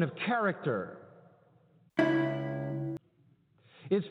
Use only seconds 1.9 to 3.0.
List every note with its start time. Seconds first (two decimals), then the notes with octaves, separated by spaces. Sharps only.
1.99 C#2 E4